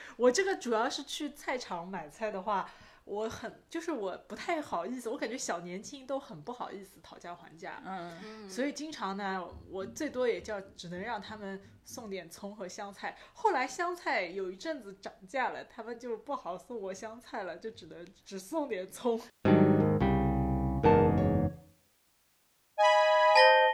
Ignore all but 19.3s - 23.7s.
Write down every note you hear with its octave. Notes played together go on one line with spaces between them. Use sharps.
G#2 D#3 F#3 G3 D4
D#2
C2 C#3 G3
F#1 E2 G#2 A#4 A5
C#5
D#5 G#5 B5
C5 A5 A#6 G7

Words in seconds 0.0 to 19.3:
我这个主要是去菜场买菜的话，我很就是我不太好意思，我感觉小年轻都很不好意思讨价还价，嗯，嗯，所以经常呢，我最多也叫只能让他们送点葱和香菜。后来香菜有一阵子涨价了，他们就不好送我香菜了，就只能只送点葱。